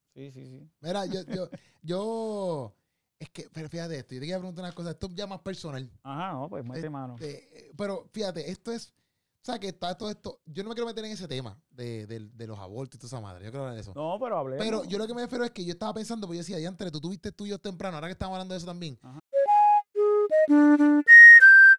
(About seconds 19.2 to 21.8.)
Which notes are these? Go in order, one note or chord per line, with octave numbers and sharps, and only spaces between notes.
C#5
G#5
G#4
D#5
D4
D4
A#6
G6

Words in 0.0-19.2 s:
Sí, sí, sí. Mira, yo, yo, yo es que, pero fíjate esto, yo te quería preguntar una cosa, esto ya más personal. Ajá, no, pues mete mano. Este, pero fíjate, esto es o sea, que está todo esto. Yo no me quiero meter en ese tema de, los abortos y toda esa madre. Yo creo de eso. No, pero hablé. Pero yo lo que me refiero es que yo estaba pensando, porque yo decía, ya tú tuviste tuyos temprano, ahora que estamos hablando de eso también.